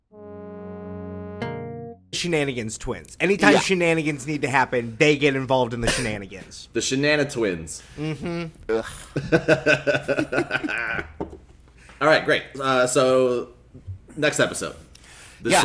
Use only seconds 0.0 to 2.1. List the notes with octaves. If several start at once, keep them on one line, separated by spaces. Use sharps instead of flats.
F#2 G#3
B2 D3 A#3